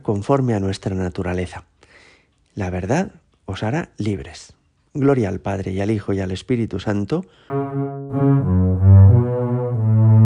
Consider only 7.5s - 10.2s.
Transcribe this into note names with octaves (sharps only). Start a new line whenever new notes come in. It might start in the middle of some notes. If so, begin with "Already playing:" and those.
Already playing: C#3
C#3
F#2
G2
B2
A2